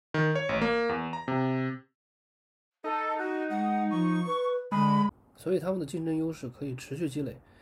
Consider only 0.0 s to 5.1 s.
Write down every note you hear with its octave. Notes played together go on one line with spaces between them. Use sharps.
D#3
C#5
A1
A#3
E2
A#5
C3
D#4 A4
F#4
G#3 F#5
F3 C#6
B4
D3 G#3 B5